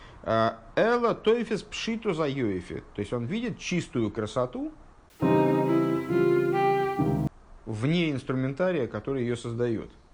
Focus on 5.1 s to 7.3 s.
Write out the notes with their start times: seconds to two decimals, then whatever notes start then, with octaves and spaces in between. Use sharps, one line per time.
5.22 C#3 E3 G3 C4 D#4
5.66 E4
6.10 C#3 E3 G3 C4 F4
6.53 G4
6.98 C#2 C3 D#3 G3